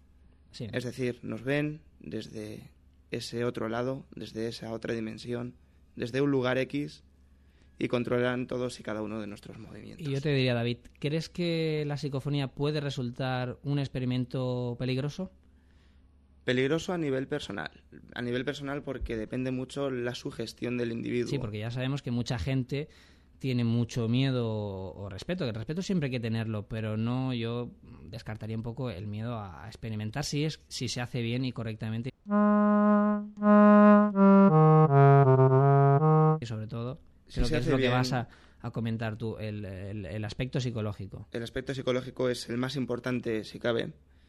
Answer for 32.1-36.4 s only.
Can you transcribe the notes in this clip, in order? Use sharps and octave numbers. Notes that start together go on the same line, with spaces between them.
G#3
G#3
G3
D#3
C#3
C3
C3
C3
C#3
D#3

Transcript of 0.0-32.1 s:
Sí. Es decir, nos ven desde ese otro lado, desde esa otra dimensión, desde un lugar X y controlan todos y cada uno de nuestros movimientos. Y yo te diría, David, ¿crees que la psicofonía puede resultar un experimento peligroso? Peligroso a nivel personal. A nivel personal porque depende mucho la sugestión del individuo. Sí, porque ya sabemos que mucha gente tiene mucho miedo o respeto, que el respeto siempre hay que tenerlo, pero no yo descartaría un poco el miedo a experimentar si es si se hace bien y correctamente